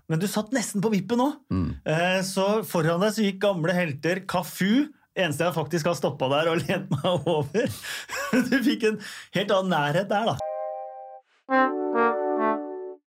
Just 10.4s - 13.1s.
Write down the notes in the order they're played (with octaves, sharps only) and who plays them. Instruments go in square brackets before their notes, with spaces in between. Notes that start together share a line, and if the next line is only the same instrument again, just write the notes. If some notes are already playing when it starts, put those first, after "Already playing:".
Already playing: [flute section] C5 D#5 G5
[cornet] C4 [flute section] D4 F#4 A4 D5
[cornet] A#3
A3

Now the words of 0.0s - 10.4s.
Men du satt nesten på vippen òg. Mm. Eh, så foran deg så gikk gamle helter Kafu Eneste jeg faktisk har stoppa der og lent meg over. Du fikk en helt annen nærhet der, da.